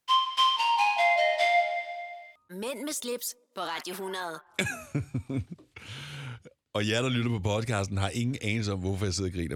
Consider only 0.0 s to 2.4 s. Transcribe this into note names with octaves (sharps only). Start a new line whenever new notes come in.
C6
C6
A#5
G#5
F5
D#5
F5